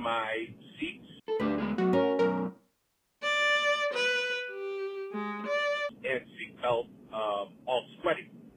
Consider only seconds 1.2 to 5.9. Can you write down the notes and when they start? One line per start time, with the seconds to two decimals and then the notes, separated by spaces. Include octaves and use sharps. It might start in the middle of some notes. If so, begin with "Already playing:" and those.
1.28 A4
1.40 D2 D4 G4 B4
1.58 G#3 B3 G#4
1.78 F#3 B3 F#4
1.93 C#4 A#4
2.19 F#2 B2 A#4
3.23 D5
3.93 B4
4.50 G4
5.12 G#3
5.46 D5